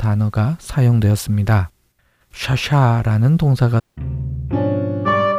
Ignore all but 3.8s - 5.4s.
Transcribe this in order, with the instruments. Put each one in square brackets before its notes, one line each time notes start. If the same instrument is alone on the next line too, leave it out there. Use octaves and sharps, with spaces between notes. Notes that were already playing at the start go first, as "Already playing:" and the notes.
[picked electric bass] D2 C3
[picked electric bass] G#2 B2 [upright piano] F3 C#4 D4
[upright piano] G3 C#6 [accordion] D5